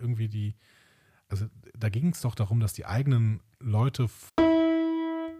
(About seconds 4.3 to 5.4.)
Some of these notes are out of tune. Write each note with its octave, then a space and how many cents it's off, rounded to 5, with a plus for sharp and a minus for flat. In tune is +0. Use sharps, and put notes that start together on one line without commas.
E4 -25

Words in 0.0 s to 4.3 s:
irgendwie die, also da ging es doch darum, dass die eigenen Leute